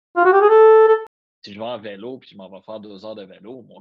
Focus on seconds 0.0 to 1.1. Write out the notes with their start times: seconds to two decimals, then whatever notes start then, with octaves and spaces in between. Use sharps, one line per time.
0.17 F4
0.25 F#4
0.33 G4
0.41 G#4
0.49 A4
0.88 A4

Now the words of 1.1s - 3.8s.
si je vais en vélo puis je m'en vais faire deux heures de vélo, mon